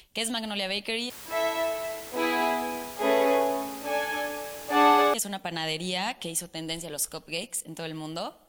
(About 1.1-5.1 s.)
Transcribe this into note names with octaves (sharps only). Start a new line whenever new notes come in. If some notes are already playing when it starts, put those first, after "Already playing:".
E4 A4 E5
B3 E4 G#4
A3 C#4 G#4 B4
D4 A4 D5 G#5
D4 G#4 D5 F#5 A5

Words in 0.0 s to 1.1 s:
¿Qué es Magnolia Bakery?